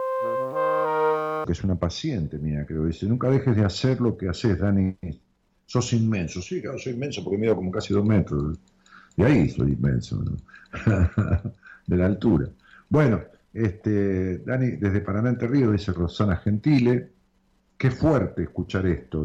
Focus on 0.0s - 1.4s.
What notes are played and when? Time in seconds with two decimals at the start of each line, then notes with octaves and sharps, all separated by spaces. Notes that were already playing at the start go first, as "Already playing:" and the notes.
Already playing: C5
0.21 A#2
0.37 C3
0.53 D#3 C5
0.85 A#4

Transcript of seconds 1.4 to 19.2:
que es una paciente mía, creo, dice, nunca dejes de hacer lo que haces, Dani. Sos inmenso. Sí, claro, soy inmenso porque mido como casi dos metros. Y ahí soy inmenso, ¿no? de la altura. Bueno, este, Dani, desde Paraná Entre Ríos, dice Rosana Gentile. Qué fuerte escuchar esto,